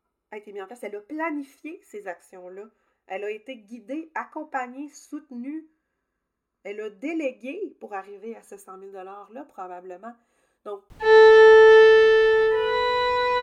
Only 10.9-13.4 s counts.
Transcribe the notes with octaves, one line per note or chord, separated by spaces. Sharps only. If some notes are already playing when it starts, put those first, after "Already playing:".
A4
B4